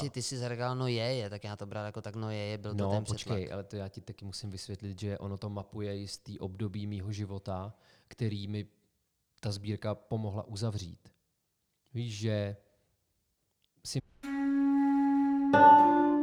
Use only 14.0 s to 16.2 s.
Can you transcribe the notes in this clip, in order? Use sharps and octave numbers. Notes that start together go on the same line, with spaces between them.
C#4
D4
F4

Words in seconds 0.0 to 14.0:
jsi, ty jsi zareagoval, no je, je, tak já to bral jako tak no je, je byl no, to ten počkej, přetlak. ale to já ti taky musím vysvětlit, že ono to mapuje jistý období mýho života, který mi ta sbírka pomohla uzavřít. Víš, že si